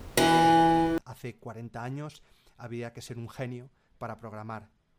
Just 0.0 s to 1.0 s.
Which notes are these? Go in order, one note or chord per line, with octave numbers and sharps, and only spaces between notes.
E3